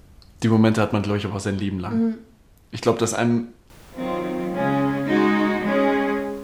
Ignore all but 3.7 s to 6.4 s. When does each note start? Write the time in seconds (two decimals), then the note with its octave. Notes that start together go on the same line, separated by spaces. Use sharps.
3.94 D#3 F#3 C4 F4
4.51 C#3 G#3 C#4 G#4
5.07 G#3 D#4 F#4
5.62 G#3 C#4 G#4